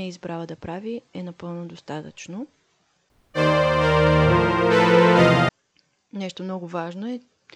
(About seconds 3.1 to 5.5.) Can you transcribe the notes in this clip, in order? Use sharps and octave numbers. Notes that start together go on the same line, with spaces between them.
D#2 D#3 C5 D5
A#4 C5
A2 F3
A4 B4
E2 C3 F3 D#5 F5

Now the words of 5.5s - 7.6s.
Нещо много важно е,